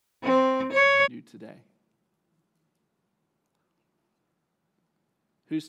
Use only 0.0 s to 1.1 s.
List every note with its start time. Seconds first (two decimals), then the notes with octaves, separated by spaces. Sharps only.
0.24 C4
0.73 C#5